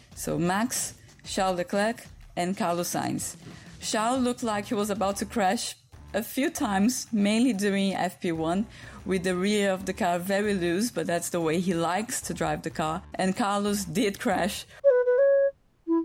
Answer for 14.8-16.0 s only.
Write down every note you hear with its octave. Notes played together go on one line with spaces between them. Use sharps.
C#5
B4
B4
C#5
E4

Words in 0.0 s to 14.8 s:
So Max, Charles Leclerc, and Carlos Sainz. Charles looked like he was about to crash a few times, mainly during FP1, with the rear of the car very loose, but that's the way he likes to drive the car. And Carlos did crash